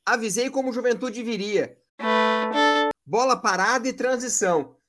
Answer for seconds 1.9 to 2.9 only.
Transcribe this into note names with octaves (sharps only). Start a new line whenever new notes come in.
A3 B4
D4 A4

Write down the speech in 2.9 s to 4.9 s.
Bola parada e transição.